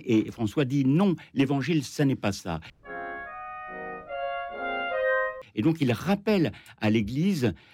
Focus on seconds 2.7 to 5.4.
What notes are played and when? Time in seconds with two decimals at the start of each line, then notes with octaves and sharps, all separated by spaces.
2.84 C#3 F3 G#3 C4 C#5 F5
3.26 D#5 F#5
3.67 C3 D#3 F#3 A#3
4.08 C#5 F5
4.50 A#2 G#3 C4 C#5 F5
4.91 C5 D#5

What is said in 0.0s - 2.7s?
Et François dit non, l'Évangile, ça n'est pas ça.